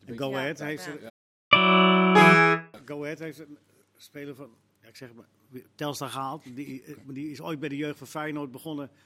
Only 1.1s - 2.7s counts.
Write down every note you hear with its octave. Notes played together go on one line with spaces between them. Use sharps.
F#3 E4 D5
E3 G#4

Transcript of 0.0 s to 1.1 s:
En Go, Ahead heeft er.